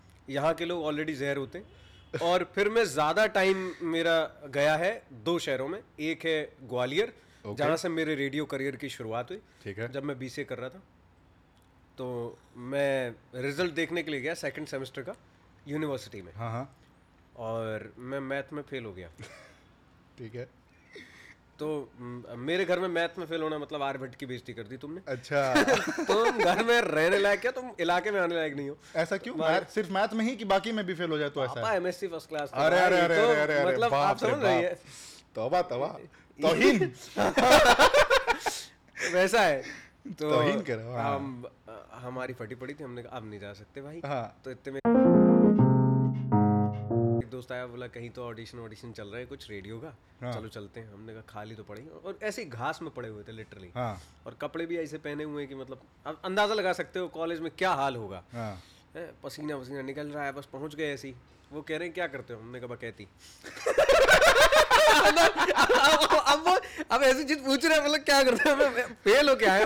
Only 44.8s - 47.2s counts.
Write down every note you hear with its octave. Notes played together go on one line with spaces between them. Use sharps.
A#3
C4
F3
G#3
A#3
G#3
C3
G#2
A#2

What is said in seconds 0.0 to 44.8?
यहाँ के लोग ऑलरेडी जहर होते हैं। और फिर मैं ज़्यादा टाइम मेरा गया है दो शहरों में। एक है ग्वालियर okay. जहाँ से मेरे रेडियो करियर की शुरुआत हुई ठीक है। जब मैं बीसीए कर रहा था। तो मैं रिज़ल्ट देखने के लिए गया सेकंड सेमेस्टर का यूनिवर्सिटी में। हाँ हाँ। और मैं मैथ में फेल हो गया। ठीक है। तो मेरे घर में मैथ में फेल होना मतलब आर्यभट्ट की बेइज्जती कर दी तुमने। अच्छा। तुम घर में रहने लायक क्या तुम इलाके में आने लायक नहीं हो। ऐसा क्यों? मैथ सिर्फ़ मैथ में ही कि बाकी में भी फेल हो जाए तो ऐसा एमएससी फ़र्स्ट क्लास अरे अरे अरे अरे अरे मतलब आप समझ रही। है। तौबा तौबा। तौहीन। वैसा है। तो तौहीन कर हाँ। हम हमारी फटी पड़ी थी हमने कहा अब नहीं जा सकते भाई। हाँ। तो इतने में